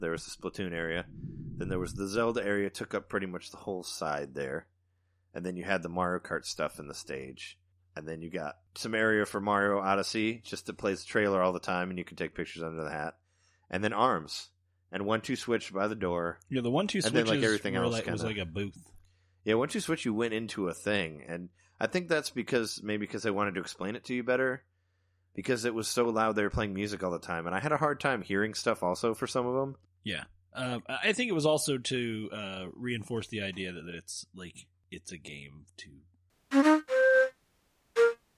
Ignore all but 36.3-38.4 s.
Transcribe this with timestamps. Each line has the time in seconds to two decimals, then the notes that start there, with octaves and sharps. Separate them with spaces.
36.52 C#4
36.64 D#4
36.90 C5
37.97 A#4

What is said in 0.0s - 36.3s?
There was the Splatoon area. Then there was the Zelda area. Took up pretty much the whole side there. And then you had the Mario Kart stuff in the stage. And then you got some area for Mario Odyssey, just that plays the trailer all the time, and you can take pictures under the hat. And then arms and one two switch by the door. Yeah, the one two switch like, everything else like, was kinda- like a booth. Yeah, one two switch, you went into a thing, and I think that's because maybe because they wanted to explain it to you better, because it was so loud they were playing music all the time, and I had a hard time hearing stuff also for some of them. Yeah, um, I think it was also to uh, reinforce the idea that, that it's like it's a game to